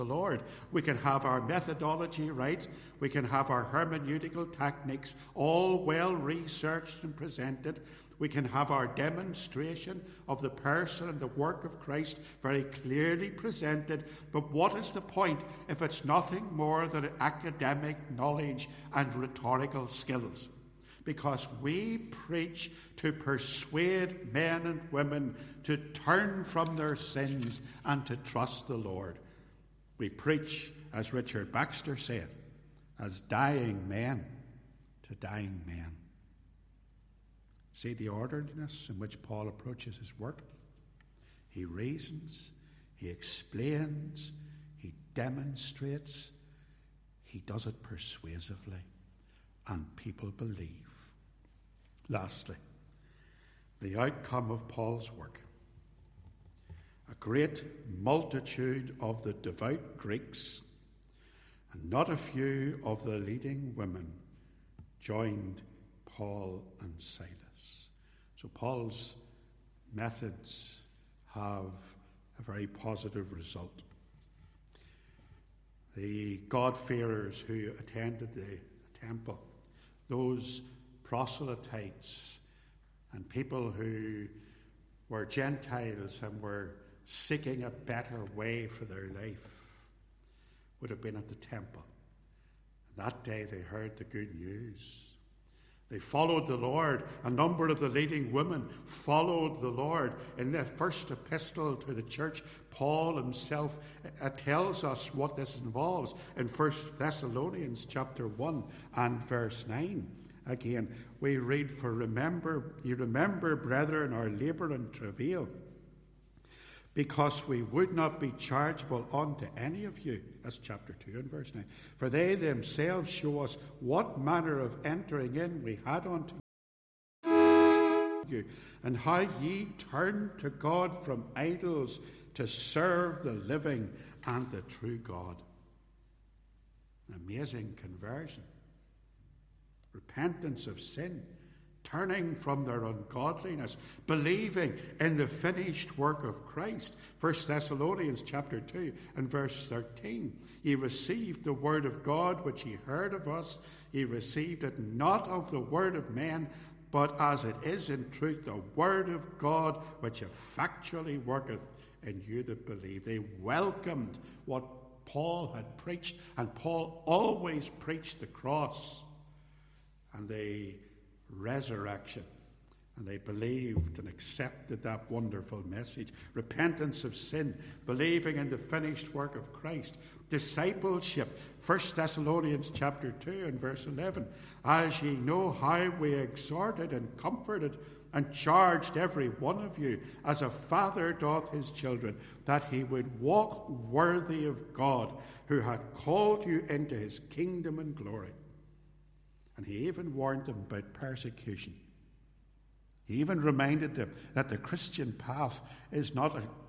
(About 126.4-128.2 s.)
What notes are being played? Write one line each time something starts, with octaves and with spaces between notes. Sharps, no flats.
E4 G#4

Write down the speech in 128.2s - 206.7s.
you, and how ye turned to God from idols to serve the living and the true God. Amazing conversion, repentance of sin turning from their ungodliness, believing in the finished work of Christ. 1 Thessalonians chapter 2 and verse 13. Ye received the word of God which ye heard of us, ye received it not of the word of men, but as it is in truth the word of God which effectually worketh in you that believe. They welcomed what Paul had preached, and Paul always preached the cross. And they resurrection. And they believed and accepted that wonderful message. Repentance of sin, believing in the finished work of Christ, discipleship. 1 Thessalonians chapter 2 and verse 11. As ye know how we exhorted and comforted and charged every one of you, as a father doth his children, that he would walk worthy of God, who hath called you into his kingdom and glory. And he even warned them about persecution. He even reminded them that the Christian path is not a,